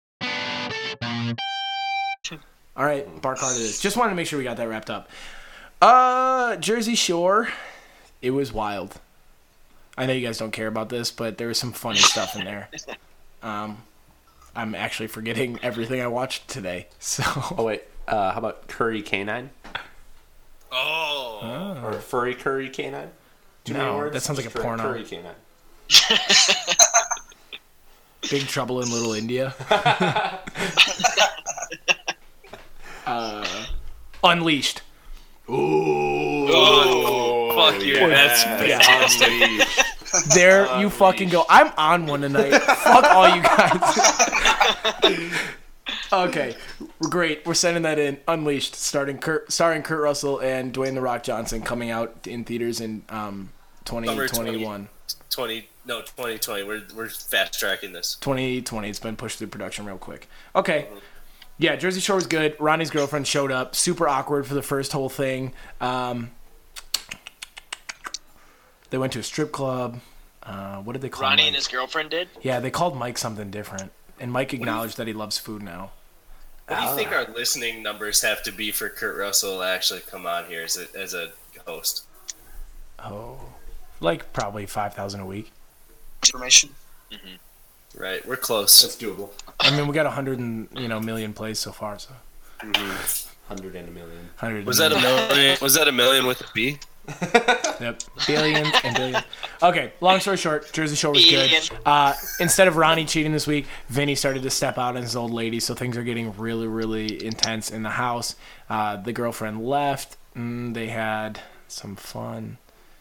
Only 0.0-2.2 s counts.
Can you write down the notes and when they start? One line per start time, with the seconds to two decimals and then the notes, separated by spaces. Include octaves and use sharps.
0.22 B3 D4
0.70 B1 A4
1.02 A#2
1.39 G5